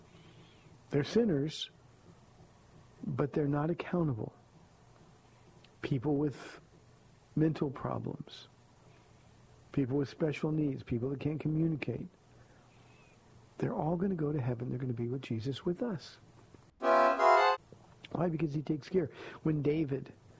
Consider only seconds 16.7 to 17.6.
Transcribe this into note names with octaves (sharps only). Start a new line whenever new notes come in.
B3 C#4 F4 G4 E5
F#4 G#4 B4 E5 F5 C6
G#4 C5 F#5 A5 F#6